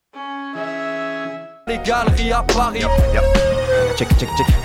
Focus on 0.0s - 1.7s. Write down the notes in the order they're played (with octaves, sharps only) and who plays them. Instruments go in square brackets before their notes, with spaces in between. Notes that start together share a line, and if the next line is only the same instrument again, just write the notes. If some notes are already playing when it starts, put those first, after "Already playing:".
[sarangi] C#4
[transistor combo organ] E3 C#4 G#4 [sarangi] E5